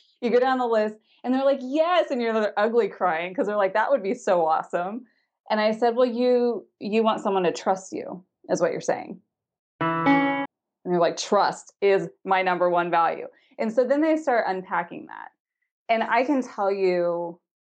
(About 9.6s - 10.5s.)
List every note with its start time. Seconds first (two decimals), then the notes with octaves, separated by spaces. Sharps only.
9.81 E3
10.06 C#4